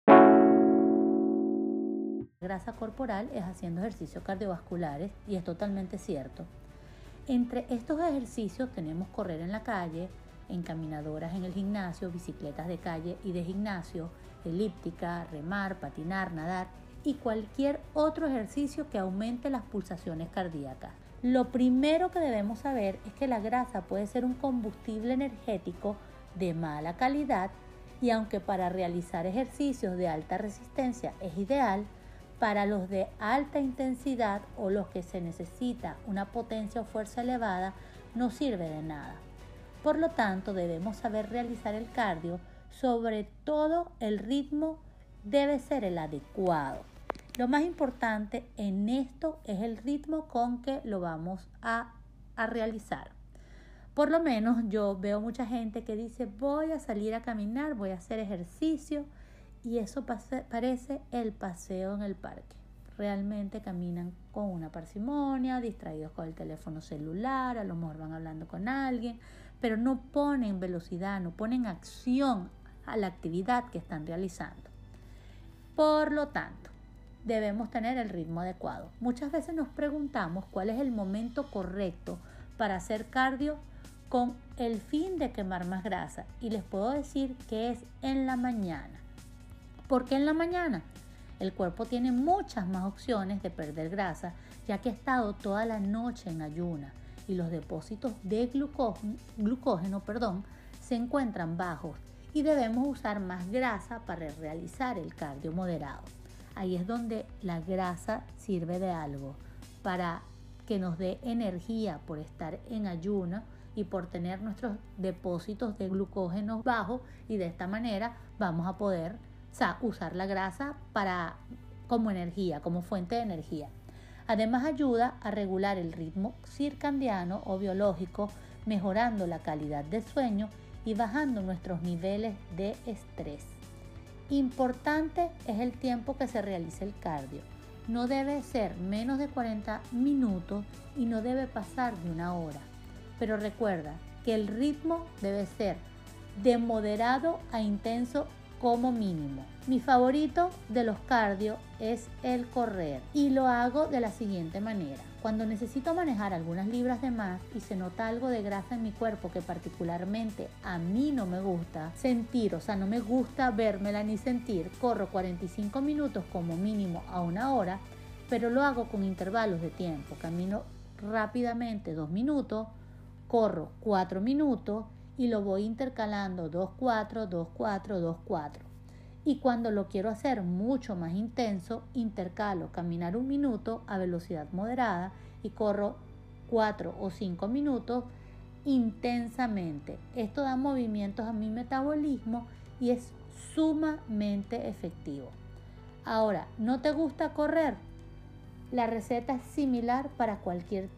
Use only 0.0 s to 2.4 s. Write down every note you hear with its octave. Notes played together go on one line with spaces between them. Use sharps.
A3 C#4 E4 F#4